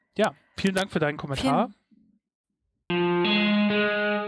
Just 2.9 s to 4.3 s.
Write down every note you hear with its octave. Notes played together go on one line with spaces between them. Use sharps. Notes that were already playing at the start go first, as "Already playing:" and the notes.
Already playing: F3
G#3
G#3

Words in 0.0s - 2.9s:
ja, vielen Dank für deinen Kommentar. Vielen,